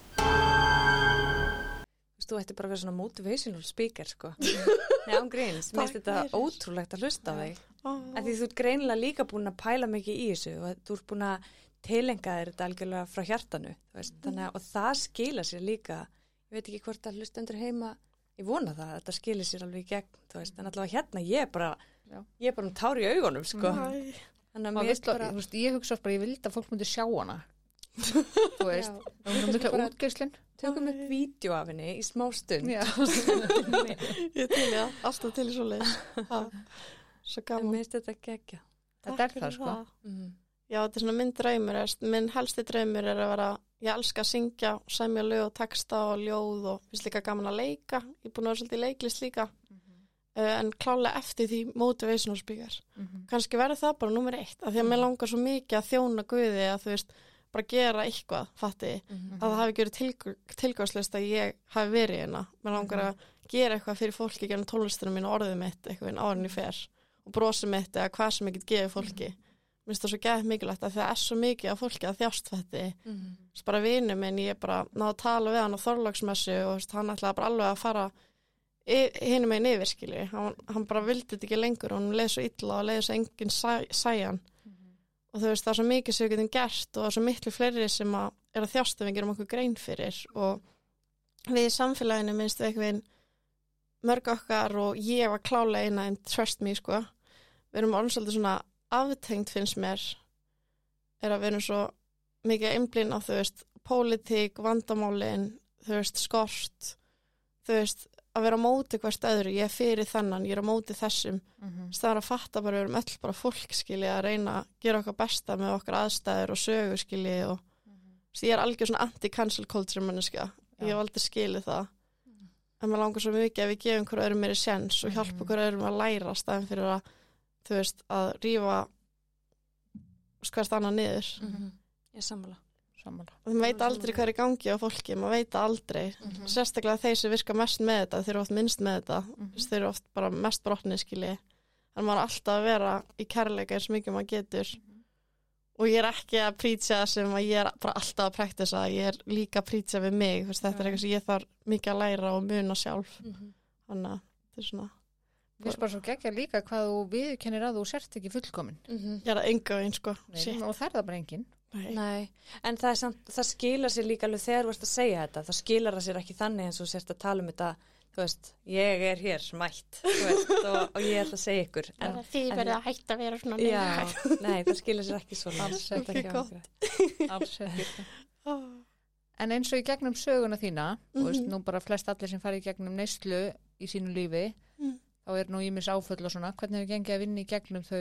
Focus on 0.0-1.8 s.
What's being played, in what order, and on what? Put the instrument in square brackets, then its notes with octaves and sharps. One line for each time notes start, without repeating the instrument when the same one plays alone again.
[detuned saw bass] D1 [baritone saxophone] C#3 [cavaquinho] A4 [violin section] G6